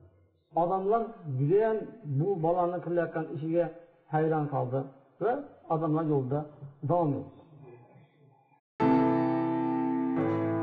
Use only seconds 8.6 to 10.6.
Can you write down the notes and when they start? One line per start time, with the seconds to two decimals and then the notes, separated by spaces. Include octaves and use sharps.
8.80 C3 E3 A4
10.16 A2 E3